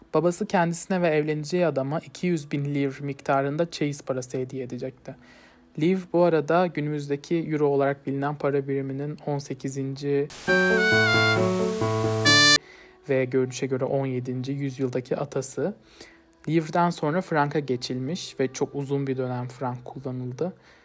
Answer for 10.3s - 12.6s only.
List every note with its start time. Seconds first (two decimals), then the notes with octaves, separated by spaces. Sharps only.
10.48 F#3 G5
10.70 A3
10.78 F#5
10.92 A2
11.07 F5
11.14 A2
11.36 F#3
11.59 A3
11.81 A2
12.04 A2
12.26 D3 D5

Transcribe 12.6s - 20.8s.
ve görünüşe göre 17. yüzyıldaki atası. Livre'den sonra franka geçilmiş ve çok uzun bir dönem frank kullanıldı.